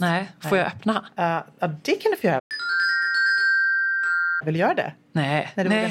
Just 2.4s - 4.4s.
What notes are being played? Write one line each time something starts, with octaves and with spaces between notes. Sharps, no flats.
A6
F6
G6
A6
A#6
A6
G6
A6
G6
F6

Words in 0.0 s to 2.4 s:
Nej, får jag öppna? Uh, ja, det kan du få göra.